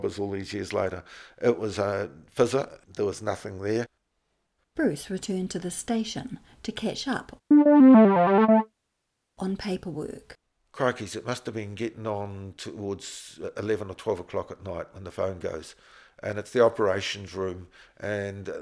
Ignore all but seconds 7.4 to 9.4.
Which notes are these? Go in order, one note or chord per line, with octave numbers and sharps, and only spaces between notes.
D4
D4
C4
A3
G3
F3
G3
A3
A3